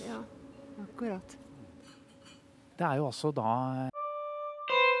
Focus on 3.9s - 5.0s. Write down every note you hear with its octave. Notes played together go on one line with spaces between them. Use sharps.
D5
B4 C5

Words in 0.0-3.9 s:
ja akkurat. Det er jo også da